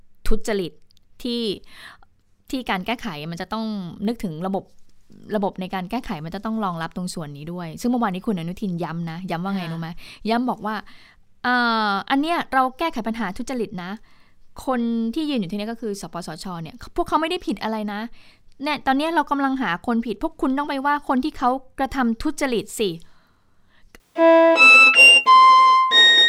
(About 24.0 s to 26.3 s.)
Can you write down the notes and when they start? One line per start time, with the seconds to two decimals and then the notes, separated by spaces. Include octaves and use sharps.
24.18 E4
24.57 E6
24.96 F7
25.28 C6
25.92 A#6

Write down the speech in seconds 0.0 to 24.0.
ทุจริตที่ที่การแก้ไขมันจะต้องนึกถึงระบบระบบในการแก้ไขมันจะต้องรองรับตรงส่วนนี้ด้วย ซึ่งเมื่อวานนี้คุณอนุทินย้ำนะ ย้ำว่าไงรู้ไหมย้ำบอกว่าอ่าอันเนี้ยเราแก้ไขปัญหาทุจริตนะคนที่ยืนอยู่ที่นี่ก็คือสปสชเนี่ยพวกเขาไม่ได้ผิดอะไรนะเนี่ยตอนเนี้ยเรากำลังหาคนผิด พวกคุณต้องไปว่าคนที่เขากระทำทุจริตสิ